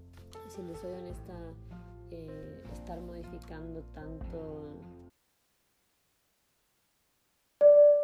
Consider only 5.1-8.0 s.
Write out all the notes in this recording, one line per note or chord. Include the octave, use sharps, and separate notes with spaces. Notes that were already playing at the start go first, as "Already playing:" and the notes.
D5